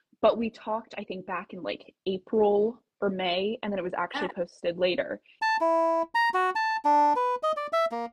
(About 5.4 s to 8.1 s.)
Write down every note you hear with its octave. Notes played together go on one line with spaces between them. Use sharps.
A5
E4
A#5
F#4
A5
D4
B4
D#5
D5
E5
A#3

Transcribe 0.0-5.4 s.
but we talked, I think, back in like April or May, and then it was actually posted later.